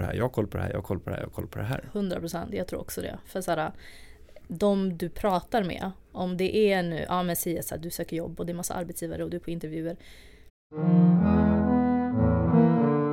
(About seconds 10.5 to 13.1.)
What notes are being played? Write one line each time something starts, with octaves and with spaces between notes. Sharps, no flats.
D#3 F3
E2 G#3
B3
E2 A2
E3 A#3
D3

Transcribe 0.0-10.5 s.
det här, jag har koll på det här, jag har koll på det här, jag har koll på det här. 100 procent, jag tror också det. För såhär, de du pratar med, om det är nu, ja men säg att du söker jobb och det är massa arbetsgivare och du är på intervjuer.